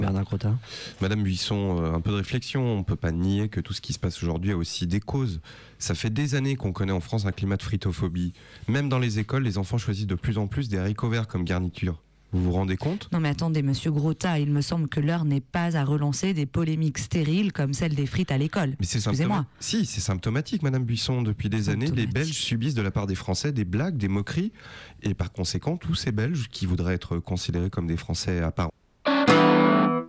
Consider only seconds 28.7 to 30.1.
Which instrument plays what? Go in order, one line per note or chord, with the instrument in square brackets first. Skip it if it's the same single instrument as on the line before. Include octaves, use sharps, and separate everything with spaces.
[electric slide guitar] C#4 D4 D5
[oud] E3 B3 [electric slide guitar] G3 A3 D4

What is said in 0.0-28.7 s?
Bernard Crotin. Madame Buisson, euh, un peu de réflexion. On peut pas nier que tout ce qui se passe aujourd'hui a aussi des causes. Ça fait des années qu'on connaît en France un climat de fritophobie. Même dans les écoles, les enfants choisissent de plus en plus des haricots verts comme garniture. Vous vous rendez compte? Non mais attendez, monsieur Grota, il me semble que l'heure n'est pas à relancer des polémiques stériles comme celle des frites à l'école. Mais c'est symptomatique. Si, c'est symptomatique, Madame Buisson. Depuis des années, les Belges subissent de la part des Français des blagues, des moqueries, et par conséquent, tous ces Belges qui voudraient être considérés comme des Français à part